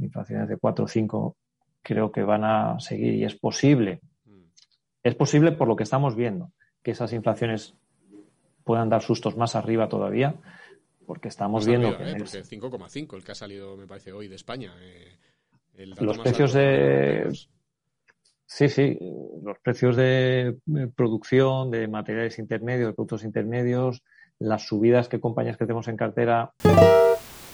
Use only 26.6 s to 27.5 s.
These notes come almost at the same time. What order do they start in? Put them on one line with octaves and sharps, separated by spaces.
G#4 D5 G4 E5 A#4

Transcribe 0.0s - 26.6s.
inflaciones de 4 o 5 creo que van a seguir y es posible. Mm. Es posible por lo que estamos viendo, que esas inflaciones puedan dar sustos más arriba todavía, porque estamos viendo que... ¿eh? Porque 5,5 el que ha salido, me parece, hoy de España. Eh, los precios de... Sí, sí, los precios de producción de materiales intermedios, de productos intermedios, las subidas que compañías que tenemos en cartera